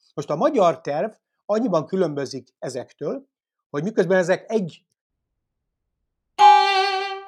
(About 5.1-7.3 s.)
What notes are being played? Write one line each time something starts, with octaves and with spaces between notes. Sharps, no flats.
G4 G#5 C6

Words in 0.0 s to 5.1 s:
Most a magyar terv annyiban különbözik ezektől, hogy miközben ezek egy,